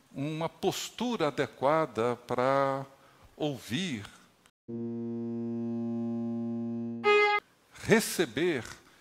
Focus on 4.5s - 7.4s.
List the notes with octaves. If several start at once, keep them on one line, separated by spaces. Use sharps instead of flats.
A#2
G#4